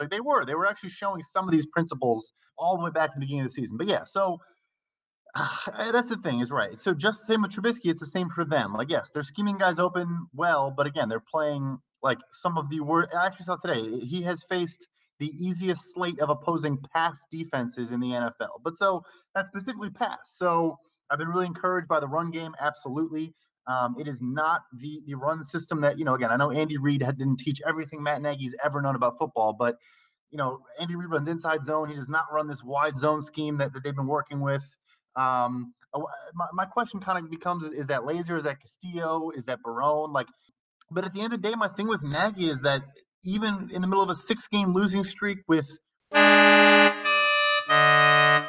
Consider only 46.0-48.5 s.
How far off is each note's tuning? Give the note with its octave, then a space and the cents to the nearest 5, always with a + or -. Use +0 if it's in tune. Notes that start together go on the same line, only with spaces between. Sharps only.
G#3 +0 D4 +0 G#4 -30
D5 +0 D#6 +35
D3 +0 D#5 +0 D#6 +5